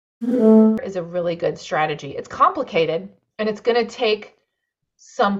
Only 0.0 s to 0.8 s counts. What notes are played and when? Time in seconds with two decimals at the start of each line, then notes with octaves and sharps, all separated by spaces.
0.21 A#3
0.27 C4
0.32 B4
0.37 A3